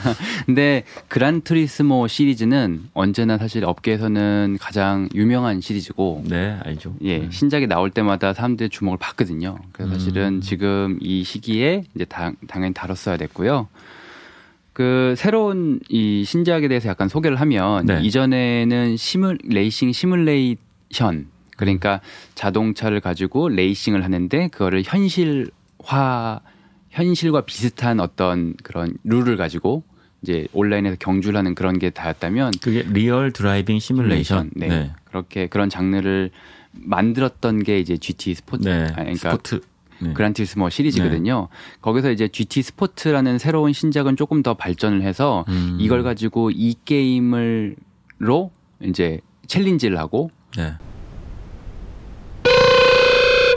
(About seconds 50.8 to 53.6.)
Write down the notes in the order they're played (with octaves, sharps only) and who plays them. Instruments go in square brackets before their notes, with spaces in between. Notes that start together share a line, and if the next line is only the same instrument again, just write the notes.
[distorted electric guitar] B4 C5